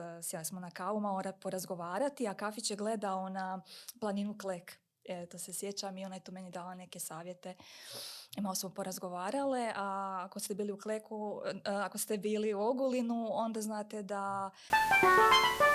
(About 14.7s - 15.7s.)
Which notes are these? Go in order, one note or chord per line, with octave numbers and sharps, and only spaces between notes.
A5
G5
F#4
A4
C6
B5
D5